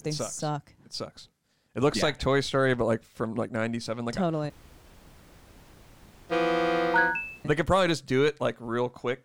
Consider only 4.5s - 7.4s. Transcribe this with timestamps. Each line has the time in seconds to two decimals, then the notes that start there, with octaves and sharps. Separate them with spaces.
6.31 E3 F3 B3
6.94 A#5 F#6 G#6
7.15 E7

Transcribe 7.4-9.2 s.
they could probably just do it like real quick.